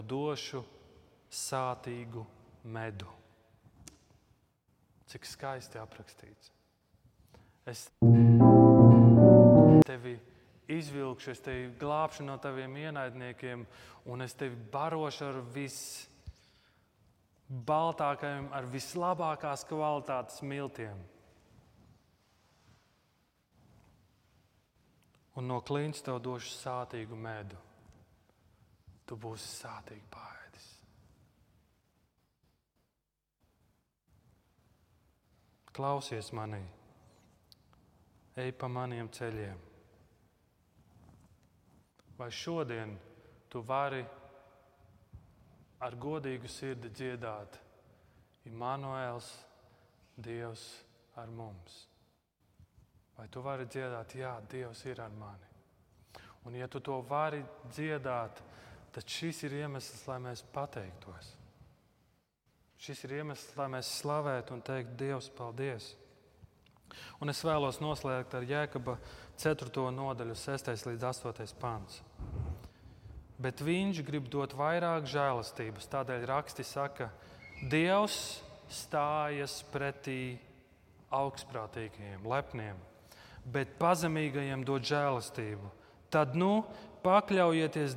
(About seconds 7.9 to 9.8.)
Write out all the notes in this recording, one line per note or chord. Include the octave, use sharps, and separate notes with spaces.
A#2
G3 C4 E4
A#2
F#3 B3 D4
D#3